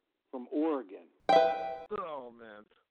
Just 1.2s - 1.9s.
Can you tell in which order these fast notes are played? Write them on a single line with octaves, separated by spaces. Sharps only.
G5 E5 B4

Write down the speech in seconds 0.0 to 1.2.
from Oregon.